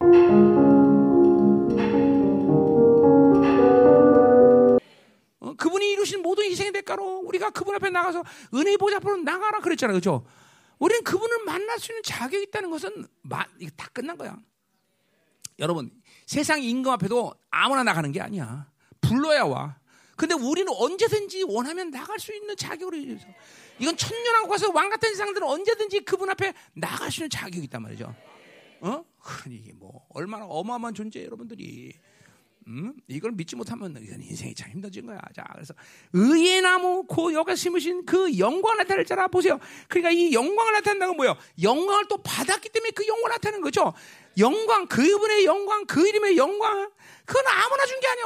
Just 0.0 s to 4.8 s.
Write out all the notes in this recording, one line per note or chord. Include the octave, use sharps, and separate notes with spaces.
F4
G#3
C#4
G#3
F4
G#3
A#3
C#4
G3
D#3
A#3
C#4
G4
B3
D4
B3
G4